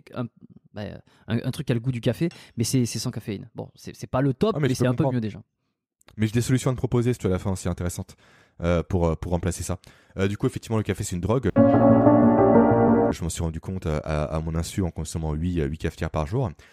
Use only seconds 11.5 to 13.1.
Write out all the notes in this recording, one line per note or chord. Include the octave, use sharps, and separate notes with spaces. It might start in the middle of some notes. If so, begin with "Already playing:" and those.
A#2 C#4
A#1
C#4
A#2
A#1 D4
A#2
A#1 G4
A#2 A#4
A#1
A#2